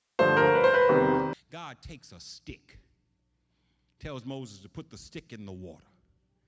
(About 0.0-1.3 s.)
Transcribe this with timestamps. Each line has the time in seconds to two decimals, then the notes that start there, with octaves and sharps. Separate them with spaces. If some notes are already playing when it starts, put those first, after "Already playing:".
0.19 G2 D3 F3 A3 C5
0.37 A#4
0.55 B4
0.64 C5
0.74 B4
0.89 E2 C3 D#3 G3 C4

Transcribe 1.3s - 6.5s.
God takes a stick, tells Moses to put the stick in the water.